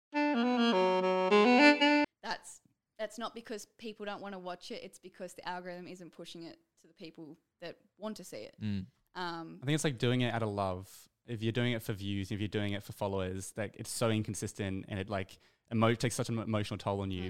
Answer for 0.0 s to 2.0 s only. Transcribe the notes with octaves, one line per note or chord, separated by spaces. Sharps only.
D4
A#3
B3
A#3
F#3
F#3
G#3
B3
D4
D4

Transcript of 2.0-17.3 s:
that's that's not because people don't want to watch it. It's because the algorithm isn't pushing it to the people that want to see it. Mm. Um, I think it's like doing it out of love. If you're doing it for views, if you're doing it for followers, like it's so inconsistent and it like emo- takes such an emotional toll on you.